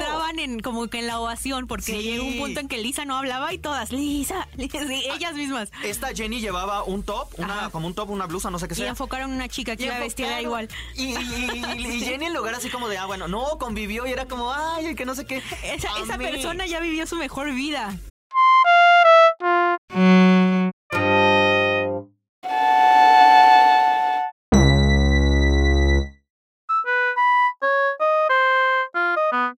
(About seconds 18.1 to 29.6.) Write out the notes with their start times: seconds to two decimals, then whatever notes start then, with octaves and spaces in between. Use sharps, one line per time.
18.34 C6
18.65 F5
19.04 E5
19.43 F4
19.93 F#3
20.92 G2 F3 D#5
22.50 F#5 A5
24.52 C#2 B6
26.69 E6
26.86 B4
27.17 B5
27.63 C#5
28.01 D#5
28.29 C5
28.95 F4
29.16 D#5
29.32 B3